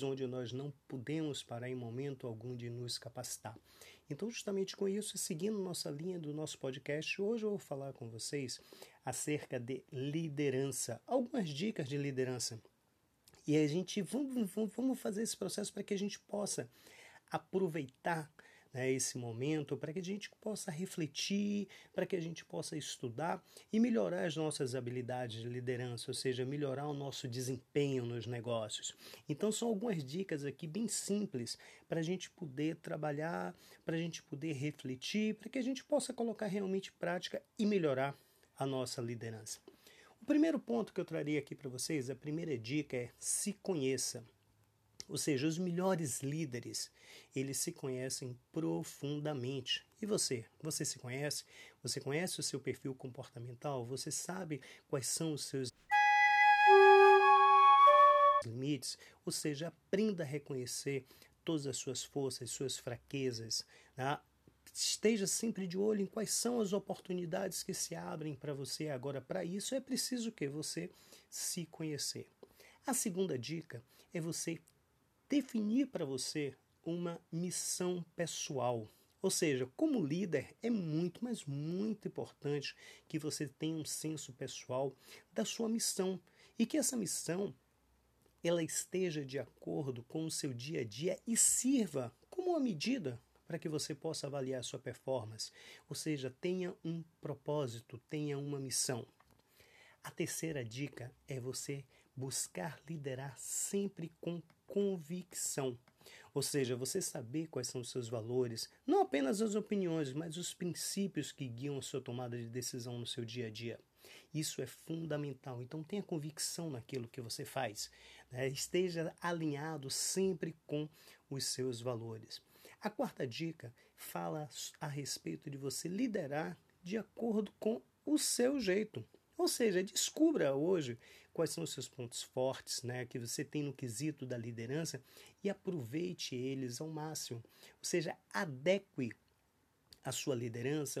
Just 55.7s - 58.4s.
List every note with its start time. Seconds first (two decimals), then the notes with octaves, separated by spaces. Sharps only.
55.91 G#5 B6
56.67 G4
57.22 C#6
57.87 D5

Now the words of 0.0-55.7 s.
onde nós não podemos parar em momento algum de nos capacitar. Então, justamente com isso, seguindo nossa linha do nosso podcast, hoje eu vou falar com vocês acerca de liderança, algumas dicas de liderança. E a gente vamos, vamos fazer esse processo para que a gente possa aproveitar né, esse momento, para que a gente possa refletir, para que a gente possa estudar e melhorar as nossas habilidades de liderança, ou seja, melhorar o nosso desempenho nos negócios. Então, são algumas dicas aqui bem simples para a gente poder trabalhar, para a gente poder refletir, para que a gente possa colocar realmente prática e melhorar a nossa liderança. O primeiro ponto que eu traria aqui para vocês, a primeira dica é se conheça. Ou seja, os melhores líderes, eles se conhecem profundamente. E você? Você se conhece? Você conhece o seu perfil comportamental? Você sabe quais são os seus